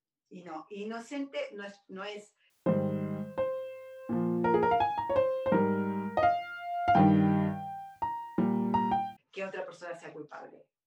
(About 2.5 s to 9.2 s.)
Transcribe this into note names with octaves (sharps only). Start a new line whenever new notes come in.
G#2 D#3 G3 C5
C5
A#2 F3
A#4
G#4
A#4
F5
G#5
A#5
C#5
C5
C5
G#2 G3 A#4
D#5
F5
F5
G2 D#3 G3 G5
A#5
A#2 G3
A#5
G5